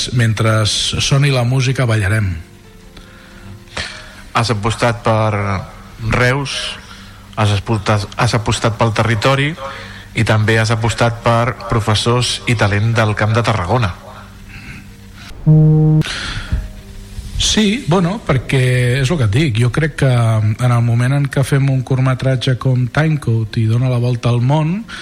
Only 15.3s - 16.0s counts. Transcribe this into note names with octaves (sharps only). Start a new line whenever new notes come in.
D#3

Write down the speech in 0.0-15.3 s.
mentre soni la música ballarem. Has apostat per Reus has apostat, has apostat pel territori i també has apostat per professors i talent del Camp de Tarragona